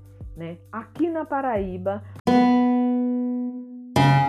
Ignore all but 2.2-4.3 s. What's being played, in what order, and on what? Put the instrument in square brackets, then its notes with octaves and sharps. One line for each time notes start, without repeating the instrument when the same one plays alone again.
[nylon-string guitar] B3
C#3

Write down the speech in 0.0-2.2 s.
né, aqui na Paraíba,